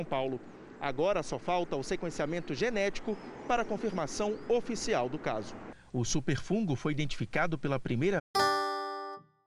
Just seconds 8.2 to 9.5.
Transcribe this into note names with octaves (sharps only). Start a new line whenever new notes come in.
D4 G4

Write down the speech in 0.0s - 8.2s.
Paulo. Agora só falta o sequenciamento genético para a confirmação oficial do caso. O superfungo foi identificado pela primeira